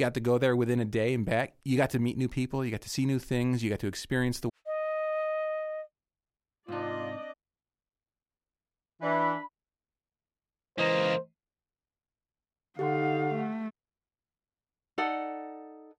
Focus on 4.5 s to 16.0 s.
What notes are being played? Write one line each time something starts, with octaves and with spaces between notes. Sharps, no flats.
D#5
G#2 C3 C4 D4 D#4 F4 D5 D#5
E3 D4 B5
C#2 E3 A#3 C5 D#5 A#5
D3 D#4 G4 F5 F#5 C6
A3
D#4 A4 D5 F#5